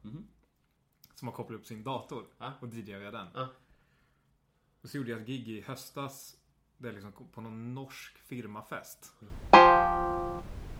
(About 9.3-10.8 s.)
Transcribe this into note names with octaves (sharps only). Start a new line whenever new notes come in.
F3 F4 G4 C5 G#5